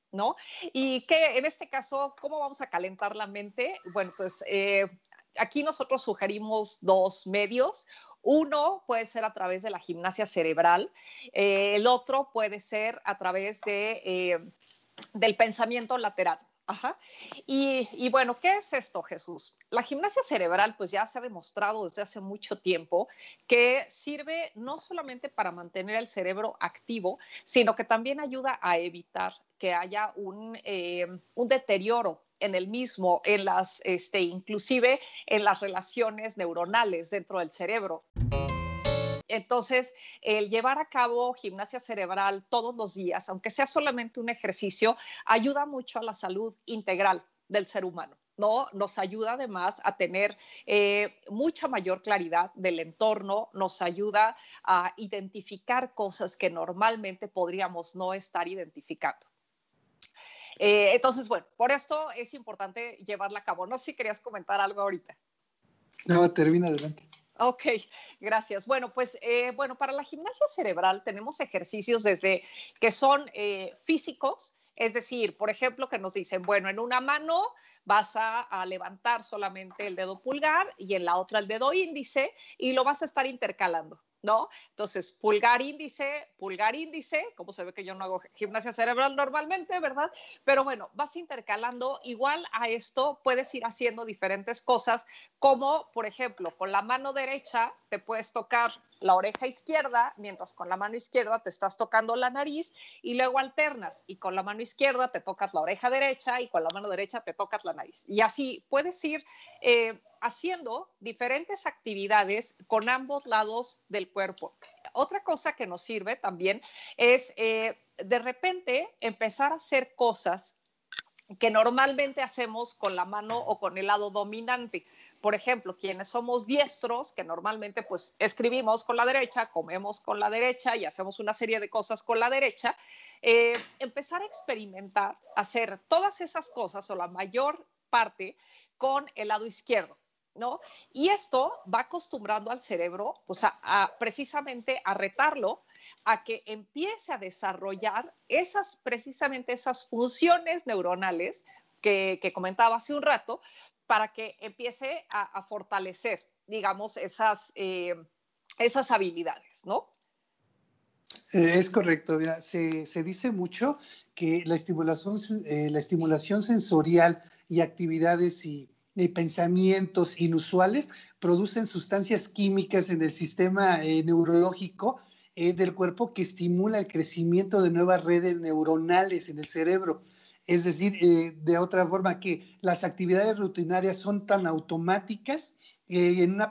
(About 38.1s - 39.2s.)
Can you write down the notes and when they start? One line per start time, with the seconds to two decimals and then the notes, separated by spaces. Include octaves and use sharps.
38.16 A1 B2
38.32 E2 C#3 E3
38.49 C5
38.85 A#2 E3 C#4 D4 A4